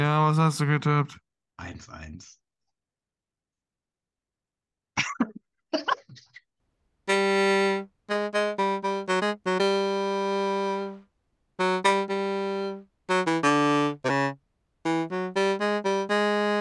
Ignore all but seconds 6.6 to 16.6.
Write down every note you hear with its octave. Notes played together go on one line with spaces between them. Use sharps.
G3
G#3
G#3
G3
G3
F#3
G#3
F#3
G3
F#3
G3
G3
F#3
E3
D3
C3
C#3
E3
F#3
G3
G#3
G3
G#3